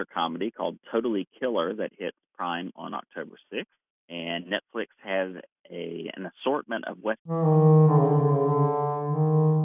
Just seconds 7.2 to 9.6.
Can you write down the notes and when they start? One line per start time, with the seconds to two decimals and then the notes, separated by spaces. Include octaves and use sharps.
7.28 E3
7.43 D#3
7.88 D3
7.98 C#3
8.07 D3
8.18 D3
8.32 C#3
8.47 D3
9.06 D#3